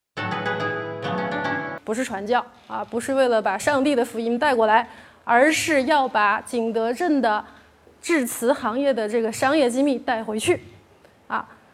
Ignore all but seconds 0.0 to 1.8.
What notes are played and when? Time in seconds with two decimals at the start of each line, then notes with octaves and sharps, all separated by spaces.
0.17 A2 F#3 A3 F#4 A4
0.31 G#4 B4
0.45 G#4 B4
0.60 E4 G#4
1.02 C#3 F#3 A3 B3
1.18 C#4
1.31 D4
1.44 C#4 E4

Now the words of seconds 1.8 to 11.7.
不是传教啊，不是为了把上帝的福音带过来。而是要把景德镇的制瓷行业的这个商业机密带回去，啊，